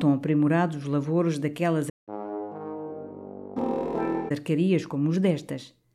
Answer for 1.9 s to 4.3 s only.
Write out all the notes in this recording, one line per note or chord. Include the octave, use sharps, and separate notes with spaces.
G#2
D#3
G1
E1 B1 A#3 C4
E3 E4 A4 G5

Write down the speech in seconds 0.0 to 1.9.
tão aprimorados os lavouros daquelas